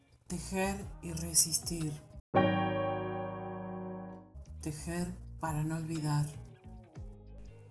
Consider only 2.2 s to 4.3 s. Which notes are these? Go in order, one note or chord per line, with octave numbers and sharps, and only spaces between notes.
G#1 F#3 C#5 G5 A#6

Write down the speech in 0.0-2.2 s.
Tejer y resistir,